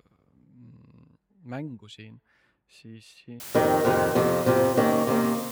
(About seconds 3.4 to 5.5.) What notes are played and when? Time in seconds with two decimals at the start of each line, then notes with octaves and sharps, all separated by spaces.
3.54 F2 C3 D#3
3.85 F2 C3 D#3
4.15 F2 C3 F3
4.46 F2 C3 F3
4.77 C3 D#3 A#3 C#4
5.07 C3 D#3 A#3 C#4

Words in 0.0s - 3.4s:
Mm, mängu siin, siis,